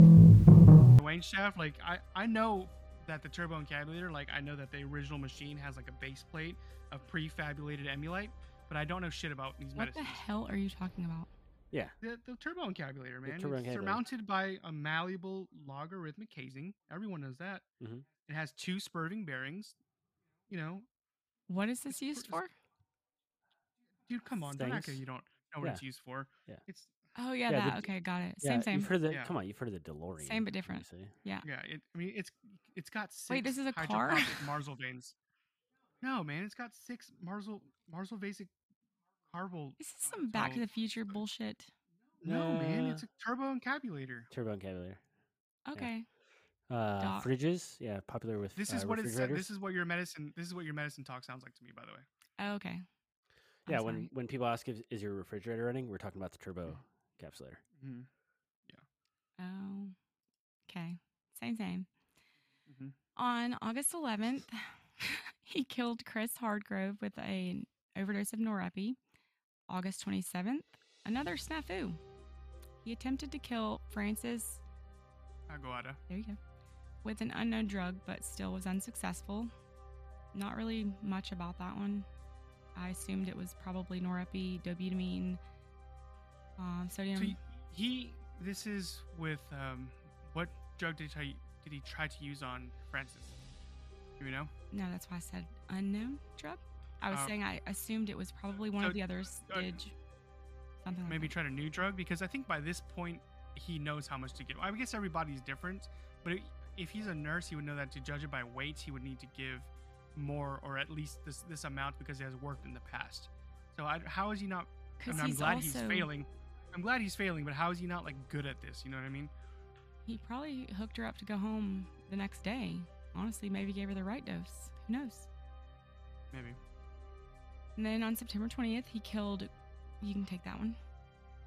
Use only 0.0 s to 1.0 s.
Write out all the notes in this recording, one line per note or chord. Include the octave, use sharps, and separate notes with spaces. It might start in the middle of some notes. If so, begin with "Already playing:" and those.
Already playing: E3 G#3
A1 G#2
A1 G#2 D#3 F#3
E3
D#3 F#3
B2